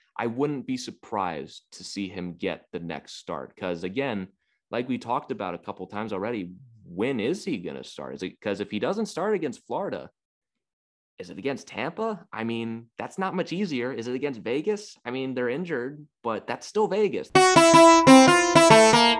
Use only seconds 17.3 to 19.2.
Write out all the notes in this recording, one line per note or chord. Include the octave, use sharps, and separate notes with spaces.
F#4
E4
E4
C4
F4
E4
A3
A#3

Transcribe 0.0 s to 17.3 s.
I wouldn't be surprised to see him get the next start because again, like we talked about a couple times already, when is he going to start? Is it because if he doesn't start against Florida, is it against Tampa? I mean, that's not much easier. Is it against Vegas? I mean, they're injured, but that's still Vegas.